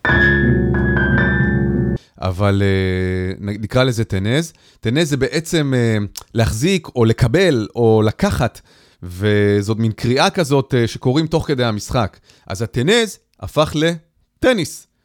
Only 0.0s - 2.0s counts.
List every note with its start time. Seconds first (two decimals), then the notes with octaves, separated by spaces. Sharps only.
0.05 A6
0.09 C#2 G#6
0.42 B2 F#3 B3
0.74 C#2 G#6
0.97 G6
1.07 B2 F#3 B3
1.18 A6
1.40 C#2
1.73 B2 F#3 B3